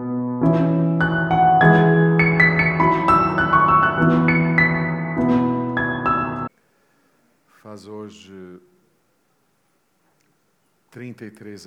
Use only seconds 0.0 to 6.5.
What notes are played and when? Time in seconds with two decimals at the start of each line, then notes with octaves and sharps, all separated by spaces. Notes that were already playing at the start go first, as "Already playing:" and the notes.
Already playing: B2 B3
0.41 E3 C#4 E4
1.01 F#6
1.31 F#5
1.61 E3 G#3 E4 G#6
2.19 C#7
2.40 B6
2.59 C#7
2.79 F#3 E4 B5
3.08 E6
3.38 F#6
3.53 C#6
3.68 E6
3.83 F#6
3.98 E3 B3 E4
4.28 C#7
4.58 B6
5.16 B2 B3 E4
5.77 G#6
6.06 E6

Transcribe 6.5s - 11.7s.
Faz hoje 33